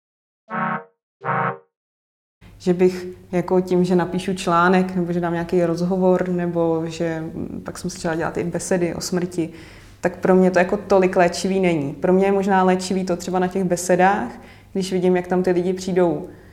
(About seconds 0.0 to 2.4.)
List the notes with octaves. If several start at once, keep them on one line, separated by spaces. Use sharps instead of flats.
D#3 F#3 A3
C3 D#3 F#3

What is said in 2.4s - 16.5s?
že bych jako tím, že napíšu článek, nebo že dám nějaký rozhovor, nebo že pak jsem začala dělat i besedy o smrti, tak pro mě to jako tolik léčivý není. Pro mě je možná léčivý to třeba na těch besedách, když vidím, jak tam ty lidi přijdou.